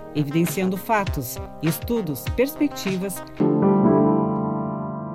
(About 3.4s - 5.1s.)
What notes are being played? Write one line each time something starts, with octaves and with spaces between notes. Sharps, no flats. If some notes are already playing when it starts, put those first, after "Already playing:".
Already playing: D3 F3 A3 E4 G4
G3
D3 A3 E4 G4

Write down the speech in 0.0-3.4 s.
evidenciando fatos, estudos, perspectivas,